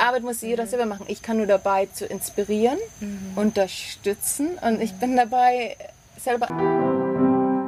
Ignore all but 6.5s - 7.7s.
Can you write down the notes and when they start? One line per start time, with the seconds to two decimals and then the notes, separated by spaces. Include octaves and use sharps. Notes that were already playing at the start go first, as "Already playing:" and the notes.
Already playing: E3 B3
6.59 G4
6.78 C3 G3 C4
7.16 C3 G3 C4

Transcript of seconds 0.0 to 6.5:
Arbeit muss jeder mhm. selber machen. Ich kann nur dabei zu inspirieren, mhm. unterstützen und ich bin dabei, selber